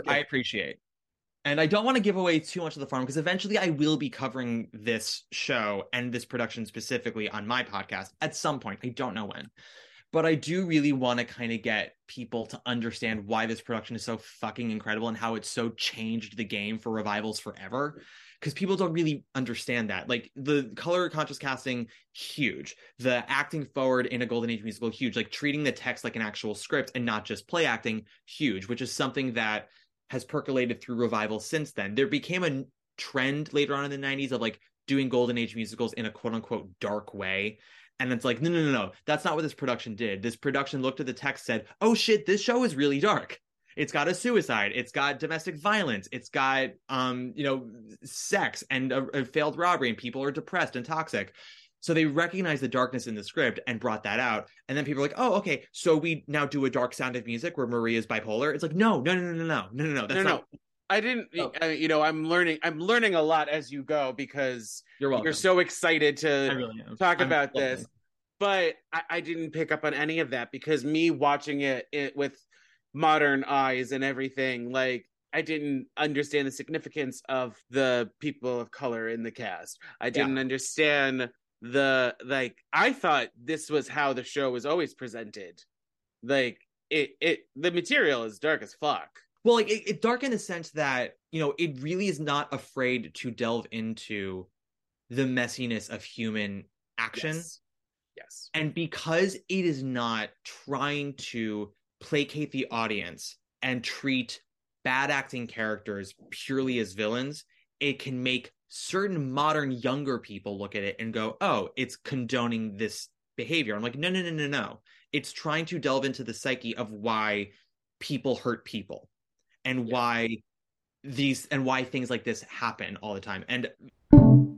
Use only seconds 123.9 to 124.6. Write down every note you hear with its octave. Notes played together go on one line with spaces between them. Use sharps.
C3 A3 D4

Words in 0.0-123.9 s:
I appreciate. And I don't want to give away too much of the farm because eventually I will be covering this show and this production specifically on my podcast at some point. I don't know when but I do really want to kind of get people to understand why this production is so fucking incredible and how it's so changed the game for revivals forever. Because people don't really understand that. Like the color conscious casting, huge. The acting forward in a Golden Age musical, huge. Like treating the text like an actual script and not just play acting, huge, which is something that has percolated through revival since then. There became a trend later on in the 90s of like doing Golden Age musicals in a quote unquote dark way and it's like, no, no, no, no. That's not what this production did. This production looked at the text, said, oh shit, this show is really dark. It's got a suicide. It's got domestic violence. It's got, um, you know, sex and a, a failed robbery, and people are depressed and toxic. So they recognized the darkness in the script and brought that out. And then people are like, oh, okay, so we now do a dark sound of music where Maria's bipolar. It's like, no, no, no, no, no, no, no, no. That's no, not. No. I didn't. Oh. You know, I'm learning. I'm learning a lot as you go because you're, welcome. you're so excited to really talk I'm about this. But I, I, didn't pick up on any of that because me watching it, it with modern eyes and everything, like I didn't understand the significance of the people of color in the cast. I didn't yeah. understand the like. I thought this was how the show was always presented. Like it, it the material is dark as fuck. Well, like it, it dark in the sense that you know it really is not afraid to delve into the messiness of human action. Yes. yes. And because it is not trying to placate the audience and treat bad acting characters purely as villains, it can make certain modern younger people look at it and go, oh, it's condoning this behavior. I'm like, no, no, no, no, no. It's trying to delve into the psyche of why people hurt people and yeah. why these and why things like this happen all the time and